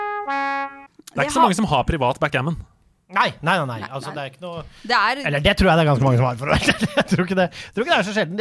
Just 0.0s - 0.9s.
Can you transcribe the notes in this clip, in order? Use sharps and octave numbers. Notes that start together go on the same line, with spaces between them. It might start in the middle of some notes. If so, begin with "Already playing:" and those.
Already playing: G#4
C#4